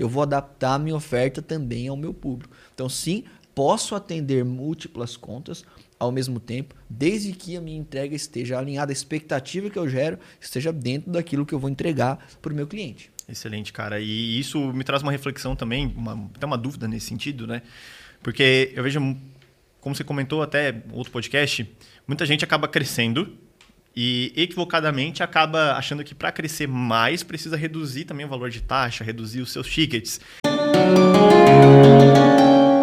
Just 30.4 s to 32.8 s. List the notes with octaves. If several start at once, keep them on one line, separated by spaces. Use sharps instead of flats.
D4
F#3
D6
G#3
F4
C#3
F#5
A#3
D4
C#4
G5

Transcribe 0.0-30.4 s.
Eu vou adaptar a minha oferta também ao meu público. Então, sim, posso atender múltiplas contas ao mesmo tempo, desde que a minha entrega esteja alinhada, a expectativa que eu gero esteja dentro daquilo que eu vou entregar para o meu cliente. Excelente, cara. E isso me traz uma reflexão também, uma, até uma dúvida nesse sentido, né? Porque eu vejo, como você comentou até outro podcast, muita gente acaba crescendo e equivocadamente acaba achando que para crescer mais precisa reduzir também o valor de taxa, reduzir os seus tickets.